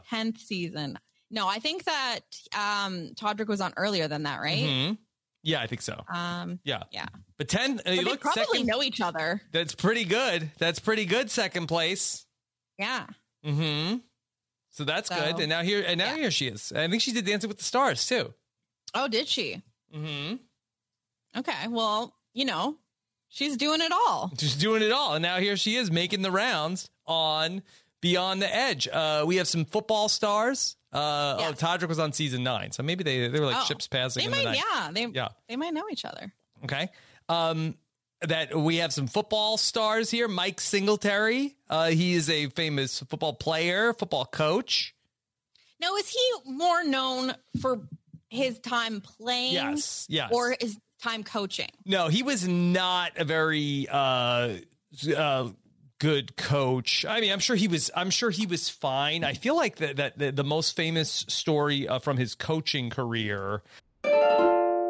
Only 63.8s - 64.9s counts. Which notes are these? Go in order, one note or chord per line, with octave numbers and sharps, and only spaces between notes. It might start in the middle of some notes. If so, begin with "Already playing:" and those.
D5
A4
F5
A4
F4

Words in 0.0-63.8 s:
tenth season? No, I think that um Todrick was on earlier than that, right? Mhm. Yeah, I think so. Um, Yeah. yeah. But 10, uh, But they look, probably second, know each other. that's pretty good. That's pretty good second place. Yeah. Mm-hmm. So that's So, good. And now here and now yeah. here she is. I think she did Dancing with the Stars too. Oh, did she? Mm-hmm. Okay. Well, you know, She's doing it all. She's doing it all. And now here she is making the rounds on Beyond the Edge. Uh, we have some football stars. Uh, Oh, Todrick was on season nine. So maybe they, they were like Oh, ships passing They in the might, night. yeah, they, Yeah. they might know each other. Okay. Um, that we have some football stars here. Mike Singletary. Uh, he is a famous football player, football coach. Now, is he more known for his time playing? Yes, yes. Or his time coaching? No, he was not a very uh, uh, good coach. I mean, I'm sure he was. I'm sure he was fine. I feel like that that the, the most famous story uh, from his coaching career.